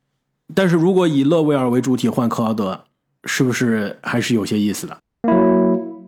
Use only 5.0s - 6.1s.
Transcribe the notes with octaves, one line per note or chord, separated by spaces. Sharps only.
F#3 A#3 E4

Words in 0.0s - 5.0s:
但是如果以勒维尔为主体换克劳德，是不是还是有些意思的？